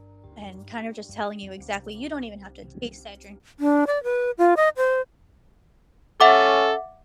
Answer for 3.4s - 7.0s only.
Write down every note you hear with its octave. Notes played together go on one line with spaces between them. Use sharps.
D4
D5
B4
F4
D#5
C5
C#4 A4 E5 F#5 D6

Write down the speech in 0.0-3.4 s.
And kind of just telling you exactly you don't even have to taste that drink